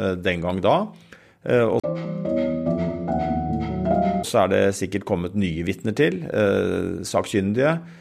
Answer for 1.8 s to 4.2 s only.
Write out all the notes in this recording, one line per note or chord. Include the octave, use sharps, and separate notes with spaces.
E3 C5 D5
G3
E2 C#5 D#5
E2
F2 D5 E5
F2
D#2 E5 F#5
D#2
A2
F#3
E5
G3 D#5 F5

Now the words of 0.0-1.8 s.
den gang da. Og